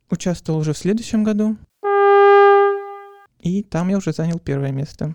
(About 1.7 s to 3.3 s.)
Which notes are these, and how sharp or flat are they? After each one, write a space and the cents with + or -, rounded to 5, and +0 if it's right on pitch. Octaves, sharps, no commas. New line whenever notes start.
G4 +40